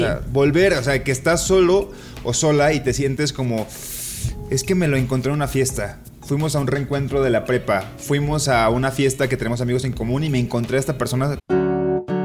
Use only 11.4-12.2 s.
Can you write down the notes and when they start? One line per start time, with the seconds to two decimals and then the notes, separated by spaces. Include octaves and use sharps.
11.49 D2 D3 F#3 C#4 F#4
12.08 D3 F#3